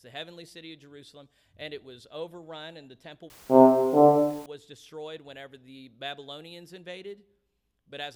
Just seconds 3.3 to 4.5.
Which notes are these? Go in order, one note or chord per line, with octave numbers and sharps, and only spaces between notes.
C3
D3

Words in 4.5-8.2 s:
was destroyed whenever the Babylonians invaded. But as